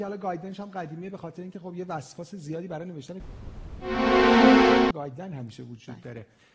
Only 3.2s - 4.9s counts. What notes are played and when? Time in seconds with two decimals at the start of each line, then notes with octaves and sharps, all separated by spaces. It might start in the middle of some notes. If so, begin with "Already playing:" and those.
3.79 A3 A#3 C4 F#4